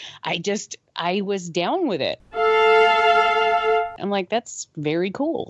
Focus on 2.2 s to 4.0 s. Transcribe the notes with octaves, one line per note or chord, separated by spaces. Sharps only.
A4 F5